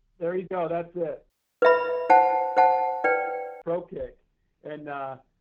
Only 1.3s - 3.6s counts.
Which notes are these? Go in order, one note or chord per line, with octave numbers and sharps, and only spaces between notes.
B4 E5 B5
C5 F#5 A5
C5 F#5 A5
B4 D5 G5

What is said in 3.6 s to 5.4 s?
ProKick. And uh,